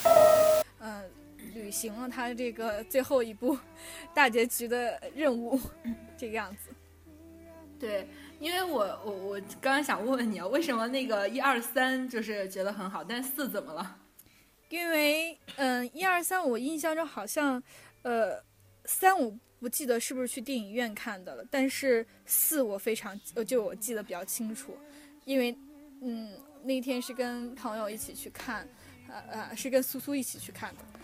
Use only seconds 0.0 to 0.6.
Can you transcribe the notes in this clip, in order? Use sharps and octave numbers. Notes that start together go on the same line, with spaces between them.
E5
D#5